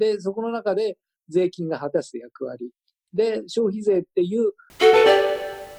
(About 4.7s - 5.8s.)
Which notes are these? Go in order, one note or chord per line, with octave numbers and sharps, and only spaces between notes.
F#4 A4
A4 B4
G4 D5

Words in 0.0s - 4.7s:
で、そこの中で税金が果たす役割。で、消費税っていう、